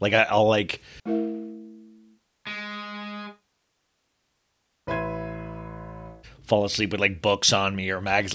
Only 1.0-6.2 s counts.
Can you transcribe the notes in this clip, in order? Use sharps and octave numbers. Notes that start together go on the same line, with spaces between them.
A3 E4 A#4 E5
G#3
A1 B4 E5 C6 G#6 D#7